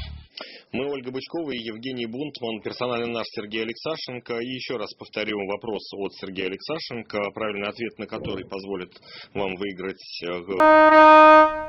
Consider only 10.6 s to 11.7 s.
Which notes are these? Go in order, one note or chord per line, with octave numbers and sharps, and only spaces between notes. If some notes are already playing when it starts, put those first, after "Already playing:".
Already playing: D#4
D#4